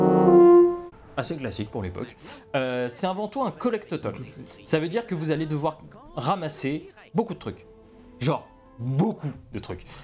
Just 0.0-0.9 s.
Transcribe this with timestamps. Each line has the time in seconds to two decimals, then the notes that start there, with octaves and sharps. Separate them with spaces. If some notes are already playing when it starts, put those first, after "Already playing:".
Already playing: F2 D#3 F#3
0.24 F4